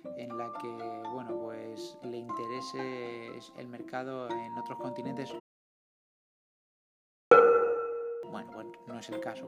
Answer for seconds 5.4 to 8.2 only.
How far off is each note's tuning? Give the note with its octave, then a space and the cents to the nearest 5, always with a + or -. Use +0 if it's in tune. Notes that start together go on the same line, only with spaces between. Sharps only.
A#4 +10